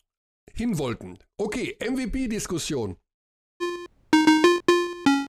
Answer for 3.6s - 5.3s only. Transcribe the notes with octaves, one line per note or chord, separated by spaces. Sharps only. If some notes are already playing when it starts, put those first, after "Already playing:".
Already playing: F4
D#4
D#4
F4
F4
C#4